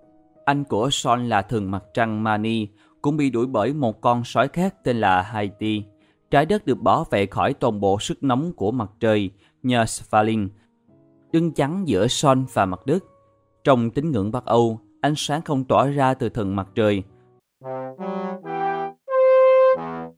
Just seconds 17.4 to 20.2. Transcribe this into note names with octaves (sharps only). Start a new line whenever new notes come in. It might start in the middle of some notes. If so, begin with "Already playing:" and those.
C3
F#3 G3
E3 B3 G4 G5
C5
E2